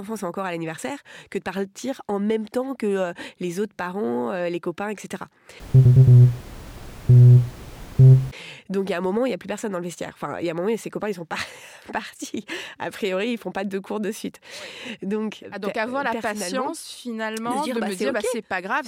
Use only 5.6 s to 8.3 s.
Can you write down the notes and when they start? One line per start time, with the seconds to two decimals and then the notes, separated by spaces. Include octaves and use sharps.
5.74 C3
5.85 B2
5.96 C3
6.07 B2
7.09 B2
7.99 C3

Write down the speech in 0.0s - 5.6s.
enfants sont encore à l'anniversaire, que de partir en même temps que euh, les autres parents, euh, les copains, etc.